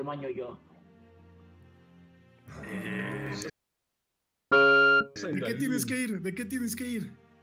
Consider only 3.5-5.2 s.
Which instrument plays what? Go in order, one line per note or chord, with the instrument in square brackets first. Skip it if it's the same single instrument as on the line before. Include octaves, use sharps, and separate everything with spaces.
[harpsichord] C#3 [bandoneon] F6